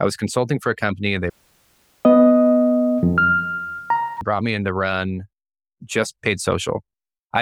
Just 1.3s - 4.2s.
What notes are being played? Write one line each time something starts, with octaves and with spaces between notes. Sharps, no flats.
B3 D#5
F2
F6
A#5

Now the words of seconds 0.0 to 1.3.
was consulting for a company and they